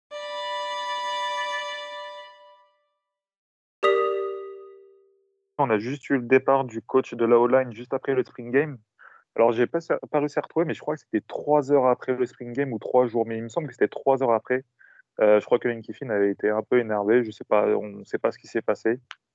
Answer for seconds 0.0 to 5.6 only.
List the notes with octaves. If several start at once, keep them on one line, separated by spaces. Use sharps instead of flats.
D5 B5
G4 A#4 D5 D#6 B6 F7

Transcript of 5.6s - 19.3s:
On a juste eu le départ du coach de la O-line juste après le spring game. Alors, j'ai pas, pas réussi à retrouver, mais je crois que c'était trois heures après le spring game ou trois jours. Mais il me semble que c'était trois heures après. Euh, je crois que Lane Kiffin avait été un peu énervé. Je sais pas, on ne sait pas ce qui s'est passé.